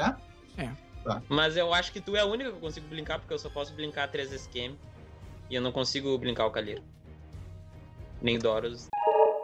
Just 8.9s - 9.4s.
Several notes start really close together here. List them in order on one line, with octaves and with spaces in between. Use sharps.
G#5 A#5 D#5 A4 D5